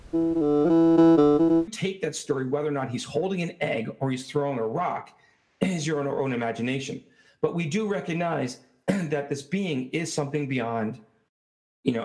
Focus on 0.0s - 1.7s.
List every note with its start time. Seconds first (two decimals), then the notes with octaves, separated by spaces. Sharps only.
0.14 E3
0.35 E3
0.42 D3
0.65 F3
0.69 E3
0.97 E3
1.18 D3
1.39 E3
1.49 E3